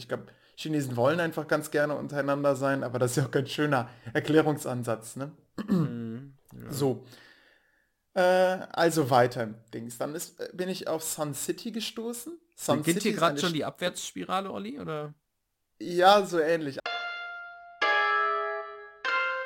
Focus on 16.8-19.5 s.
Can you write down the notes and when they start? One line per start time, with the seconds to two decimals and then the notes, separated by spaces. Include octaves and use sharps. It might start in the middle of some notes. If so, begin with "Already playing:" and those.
16.86 F5
17.82 G#4 D5 E5
19.05 C5 F6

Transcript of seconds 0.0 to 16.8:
Ich glaube, Chinesen wollen einfach ganz gerne untereinander sein, aber das ist ja auch kein schöner Erklärungsansatz, ne? Mhm. Ja. So. Äh, also weiter Dings. Dann ist, äh, bin ich auf Sun City gestoßen. Sun Beginnt hier ist gerade schon die Abwärtsspirale, Olli? Oder? Ja, so ähnlich.